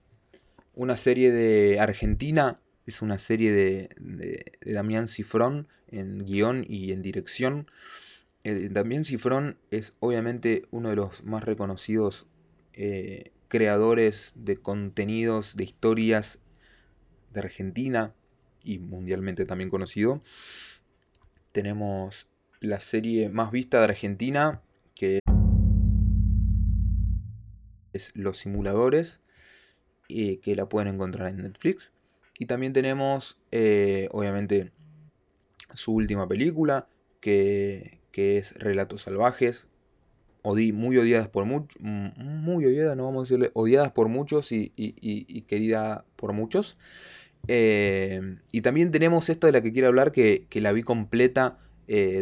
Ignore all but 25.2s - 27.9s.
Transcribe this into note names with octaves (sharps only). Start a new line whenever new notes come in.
A1 F2 G#2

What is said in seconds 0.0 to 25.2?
una serie de Argentina, es una serie de, de, Damián Cifrón en guion y en dirección. Eh, Damián Cifrón es obviamente uno de los más reconocidos eh, creadores de contenidos, de historias de Argentina y mundialmente también conocido. Tenemos la serie más vista de Argentina, que